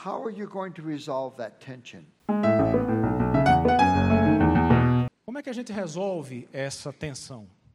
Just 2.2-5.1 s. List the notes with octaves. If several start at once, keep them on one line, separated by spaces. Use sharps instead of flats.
G#3
A2 E5
A1
B3
A2
B1
B1
C#3 E5
F#5
E2
B3 F#5
F#2 G#5
F#1
A3
D#3
E2
E2
B2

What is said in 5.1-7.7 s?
Como é que a gente resolve essa tensão?